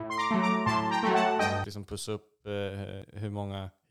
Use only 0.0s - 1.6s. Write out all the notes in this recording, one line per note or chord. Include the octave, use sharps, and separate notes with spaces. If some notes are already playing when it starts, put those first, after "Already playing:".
Already playing: A2
C6
A#5 D6
F#3 A3
A#5 D6
A2 A5 C6
G5 A#5
F#3 A3
F#5 A5
G2 D#5 G5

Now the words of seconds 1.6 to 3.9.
Liksom pussa upp eh, hur många,